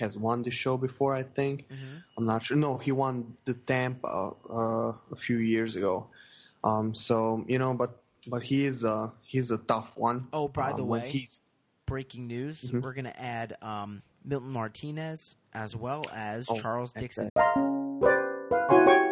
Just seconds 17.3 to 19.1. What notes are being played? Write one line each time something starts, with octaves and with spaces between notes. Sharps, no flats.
D#5 F5 A#5 C6
C#4
G4 B4 C5 D5
B4 F5
E4 F#4 C#5 G#5 C6 C#6
F#4 G4 C#5 G5 C#6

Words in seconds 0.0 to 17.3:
has won the show before. I think. Mhm. I'm not sure. No, he won the Tampa uh, a few years ago. Um, so you know, but but he is uh he's a tough one. Oh, by the Um, when way, he's breaking news. Mhm. We're going to add um, Milton Martinez as well as Oh, Charles Dixon